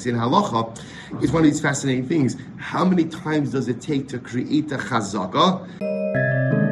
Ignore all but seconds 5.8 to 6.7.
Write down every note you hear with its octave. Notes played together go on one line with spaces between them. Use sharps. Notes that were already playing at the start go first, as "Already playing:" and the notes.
G3 A#4 C#5 D#5
C3 E5 G#6 A6
C#5 D5
D#3 G#3 A#3 C#4 A4